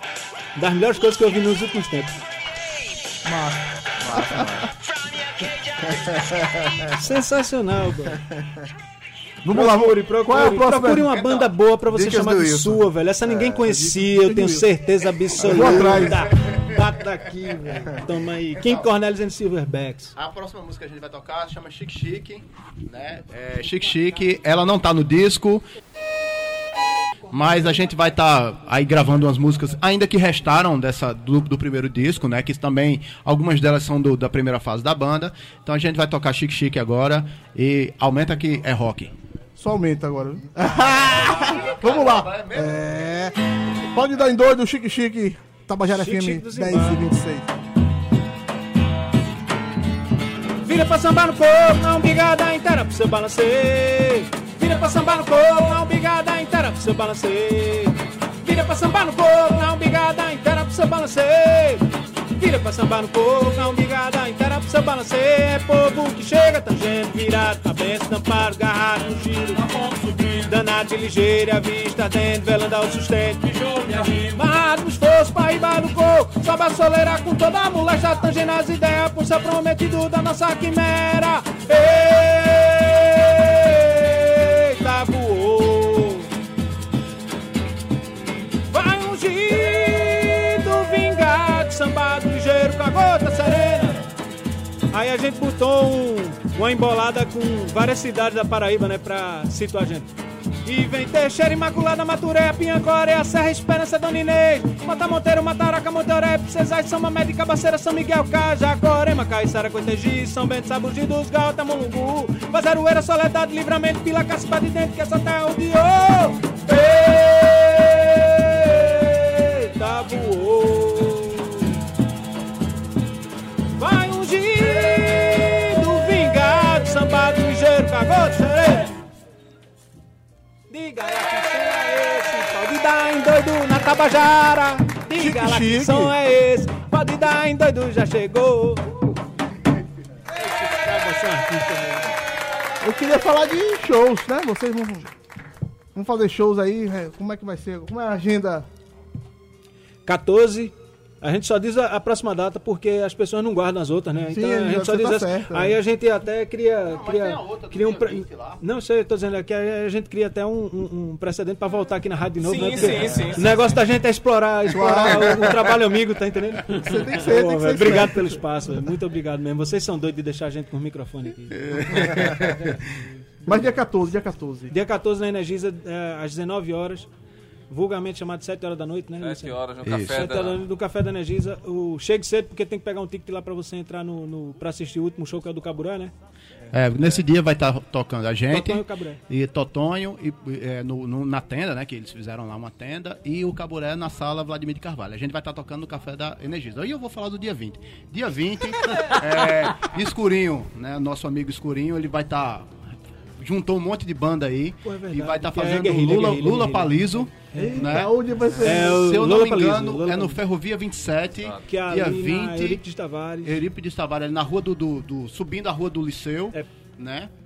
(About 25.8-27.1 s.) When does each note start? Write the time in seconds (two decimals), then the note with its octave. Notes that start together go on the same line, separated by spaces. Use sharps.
25.98 D#5
26.76 G#5 B5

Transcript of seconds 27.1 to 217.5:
mas a gente vai estar aí gravando umas músicas ainda que restaram dessa do, do primeiro disco, né? Que também algumas delas são do- da primeira fase da banda. Então a gente vai tocar Chique Chique agora e aumenta que é rock. Só aumenta agora. viu? Vamos lá. É. Pode dar em doido, Chique Chique. Tabajara Chique FM Chique do 10 Zimbábue. e 26. Vira pra sambar no corpo, na umbigada inteira pro seu balanceio. Vira pra sambar no corpo, na umbigada inteira pro seu balanceio. Vira pra sambar no corpo, na umbigada inteira pro seu balanceio. Vira pra sambar no corpo, na umbigada inteira pro seu balanceio. É povo que chega, tangendo, virado, cabeça, tampado, garrado no giro. Dando danado de ligeira, vista dentro, velando ao sustento. Rima. Amarrado no esforço, pra ribar no coco. Sobe a com toda a molesta, tangendo as ideias, pro seu prometido da nossa quimera. Eita, voou. Com gota serena. Aí a gente botou um- uma embolada com várias cidades da Paraíba, né, pra situar a gente. E vem Teixeira, Imaculada, Maturé, Pinhancoré, a Serra Esperança, Dona Inês, Mata Monteiro, Mataraca, Monteuré, Cesar, São Mamede, Cabaceira, São Miguel, Cajacorema, Caiçara, Coitegi, São Bento, Sabugi dos Galta, Mulungu, Vazarueira, Soledade, Livramento, Pila, Cacipa de Dentro, que essa terra odiou. Eita, voou. Ligeiro, cagou de sereia. Diga lá que som é esse, pode dar em doido na Tabajara. Diga lá que chique. som é esse, pode dar em doido, já chegou. Eu queria falar de shows, né? Vocês vão, vão fazer shows aí, é, como é que vai ser? Como é a agenda? 14. A gente só diz a, a próxima data porque as pessoas não guardam as outras, né? Sim, então a gente só você diz tá essa. certo, Aí é. a gente até cria. cria, tem a outra cria um pre- 20 lá. Não sei, eu tô dizendo aqui, a gente cria até um, um- um precedente pra voltar aqui na rádio de novo, Sim, né? Porque sim, sim, O negócio da gente é explorar, explorar o, o trabalho amigo, tá entendendo? Você tem que ser, tem que ser Obrigado pelo espaço, velho. muito obrigado mesmo. Vocês são doidos de deixar a gente com o microfone aqui. Mas dia 14, dia 14. Dia 14 na Energisa, é, às 19 horas, vulgarmente chamado 7 horas da noite, né? 7 Luciano? horas no Isso. café Sete da... horas do café da Energisa. O chegue cedo porque tem que pegar um ticket lá pra você entrar no, no para assistir o último show que é o do Caburé, né? É, nesse dia vai estar tocando a gente. Totonho e Caburé. E Totonho e, é, no, no- na tenda, né? Que eles fizeram lá uma tenda. E o Caburé na sala Vladimir de Carvalho. A gente vai estar tocando no café da Energisa. Aí eu vou falar do dia 20. Dia 20, é, Escurinho, né? Nosso amigo Escurinho, ele vai estar. Juntou um monte de banda aí. Pô, é verdade, e vai estar é fazendo guerrilha, Lula, guerrilha, Lula guerrilha. Paliso. Né? Onde vai ser? É, Se eu não Lula me Paliso, engano, Lula é no. Ferrovia 27, Que é dia ali na 20. Eurípides Tavares. Eurípides Tavares, na rua do, do, do- Subindo a rua do Liceu. É. né?